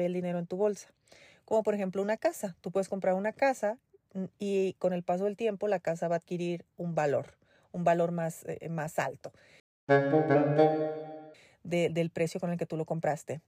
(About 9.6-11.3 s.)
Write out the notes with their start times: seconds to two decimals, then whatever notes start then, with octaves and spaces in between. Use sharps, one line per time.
9.90 C#3
10.12 D#3
10.29 C#3
10.35 D3
10.58 D#3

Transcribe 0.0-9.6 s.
ve el dinero en tu bolsa. Como por ejemplo una casa. Tú puedes comprar una casa y con el paso del tiempo la casa va a adquirir un valor, un valor más, eh, más alto